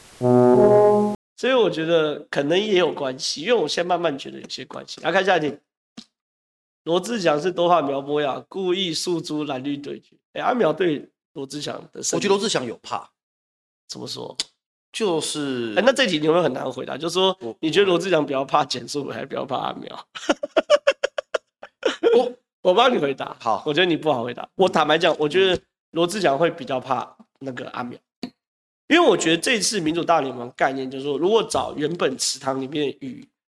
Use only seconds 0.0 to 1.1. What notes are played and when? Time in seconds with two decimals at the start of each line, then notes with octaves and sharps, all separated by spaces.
0.21 B2
0.55 G#3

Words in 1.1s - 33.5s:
所以我觉得可能也有关系，因为我现在慢慢觉得有些关系。来看下一题。罗志祥是多怕苗博雅，故意诉诸蓝绿对决。哎、欸，阿苗对罗志祥的，我觉得罗志祥有怕。怎么说？就是，哎、欸，那这题你有没有很难回答？就是说，你觉得罗志祥比较怕简舒培，还是比较怕阿苗？我我帮你回答。好，我觉得你不好回答。我坦白讲，我觉得罗志祥会比较怕那个阿苗，因为我觉得这次民主大联盟概念就是说，如果找原本池塘里面的鱼